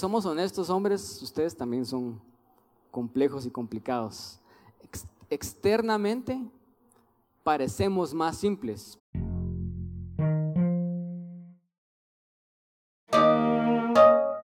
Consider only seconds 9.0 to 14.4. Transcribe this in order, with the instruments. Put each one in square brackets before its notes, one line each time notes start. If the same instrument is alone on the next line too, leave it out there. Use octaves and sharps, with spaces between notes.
[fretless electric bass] F1
D#3
F3
[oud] D#2 D#5 [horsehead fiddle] A#3 [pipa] G4
[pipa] C#4 [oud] D#5